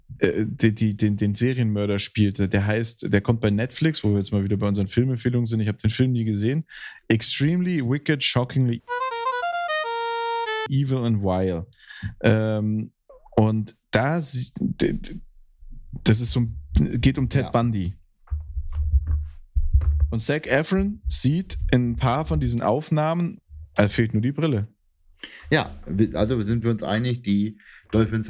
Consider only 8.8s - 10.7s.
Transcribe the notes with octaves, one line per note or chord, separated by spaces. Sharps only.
B4
C5
A#4
C5
B4
F5
F5
D#5
A#4
A4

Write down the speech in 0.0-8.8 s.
die, die, den, den Serienmörder spielte. Der heißt, der kommt bei Netflix, wo wir jetzt mal wieder bei unseren Filmempfehlungen sind. Ich habe den Film nie gesehen. Extremely Wicked, Shockingly